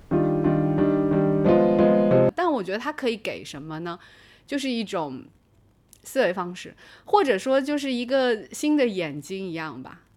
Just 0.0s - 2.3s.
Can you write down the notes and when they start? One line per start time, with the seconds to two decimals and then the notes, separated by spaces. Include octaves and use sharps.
0.11 D#3 G3 D4 F4
0.44 D#3 G3 D4 F4
0.78 D#3 G3 D4
1.11 D#3 G3 D4
1.45 F3 G#3 B3 F4
1.78 F3 G#3 B3 F4
2.11 C3 F3 G#3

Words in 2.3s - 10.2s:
但我觉得它可以给什么呢？就是一种思维方式，或者说就是一个新的眼睛一样吧，